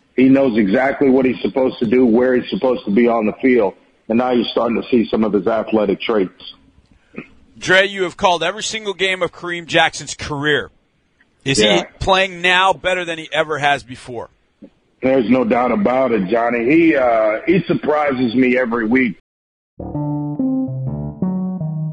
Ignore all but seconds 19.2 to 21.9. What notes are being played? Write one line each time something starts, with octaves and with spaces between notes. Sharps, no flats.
D1
D3
C4
C3
D2
F#3
D#3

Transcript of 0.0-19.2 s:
He knows exactly what he's supposed to do, where he's supposed to be on the field, and now you're starting to see some of his athletic traits. Dre, you have called every single game of Kareem Jackson's career. Is yeah. he playing now better than he ever has before? There's no doubt about it, Johnny. He uh, he surprises me every week.